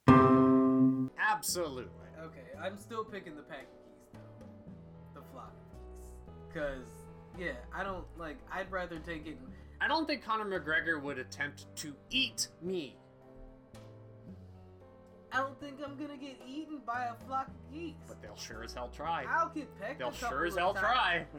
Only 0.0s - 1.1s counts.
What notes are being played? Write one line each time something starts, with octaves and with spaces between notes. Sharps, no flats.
C3